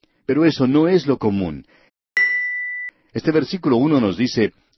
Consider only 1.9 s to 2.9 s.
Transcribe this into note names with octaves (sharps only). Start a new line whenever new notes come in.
B6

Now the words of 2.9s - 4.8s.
Este versículo uno nos dice,